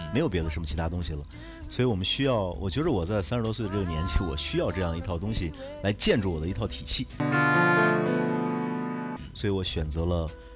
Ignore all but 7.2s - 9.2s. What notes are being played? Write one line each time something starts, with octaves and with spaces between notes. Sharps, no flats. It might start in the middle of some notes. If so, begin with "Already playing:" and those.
Already playing: B2 D3
D3 F4
F3
A3
B3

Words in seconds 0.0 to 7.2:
没有别的什么其他东西了。所以我们需要，我觉得我在三十多岁的这个年纪，我需要这样一套东西来建筑我的一套体系，